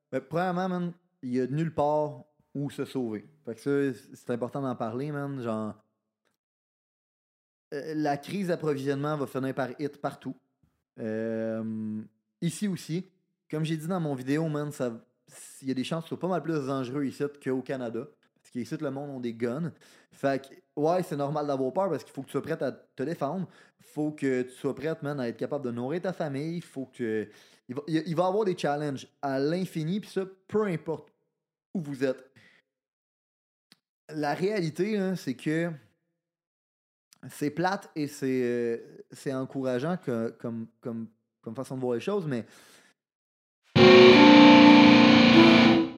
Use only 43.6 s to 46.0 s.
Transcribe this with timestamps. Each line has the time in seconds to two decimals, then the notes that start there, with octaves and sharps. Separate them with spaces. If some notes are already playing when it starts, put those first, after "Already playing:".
43.77 A#3 C4 F#4
44.14 D4
45.34 E4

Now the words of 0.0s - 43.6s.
Ben, premièrement, man, il y a nulle part où se sauver. Fait que ça, c'est important d'en parler, man. Genre, euh, la crise d'approvisionnement va finir par hit partout. Euh, ici aussi. Comme j'ai dit dans mon vidéo, man, ça, il y a des chances que ce soit pas mal plus dangereux ici qu'au Canada. Parce qu'ici, le monde ont des guns. Fait que, ouais, c'est normal d'avoir peur parce qu'il faut que tu sois prête à te défendre. faut que tu sois prête, man, à être capable de nourrir ta famille. faut que. Il va, y avoir des challenges à l'infini, puis ça, peu importe où vous êtes. La réalité, c'est que c'est plate et c'est euh, encourageant comme, comme, comme façon de voir les choses, mais